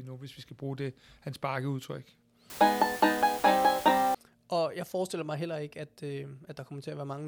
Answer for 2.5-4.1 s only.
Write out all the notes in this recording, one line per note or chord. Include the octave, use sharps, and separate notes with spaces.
G#3 B3 D#4 G#5
A5
G#3 B3 D#4 A5
G#5
G3 C4 D#4 G#5
G#5
G3 C4 D#4 A#5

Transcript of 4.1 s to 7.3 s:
Og jeg forestiller mig heller ikke, at, øh, at der kommer til at være mange